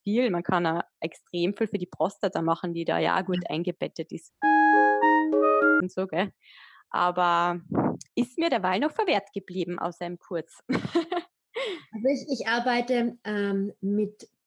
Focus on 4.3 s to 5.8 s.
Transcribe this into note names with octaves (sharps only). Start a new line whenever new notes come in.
D#4 G#5
G#4 C5
D#4 A#5
G#4 C#5
D#5
D#4 F5